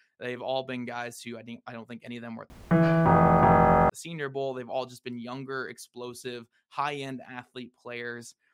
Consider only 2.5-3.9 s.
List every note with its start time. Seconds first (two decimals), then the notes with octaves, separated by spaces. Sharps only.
2.71 E3
3.06 F1
3.43 F1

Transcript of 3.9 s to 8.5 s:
the Senior Bowl. They've all just been younger, explosive, high end athlete players.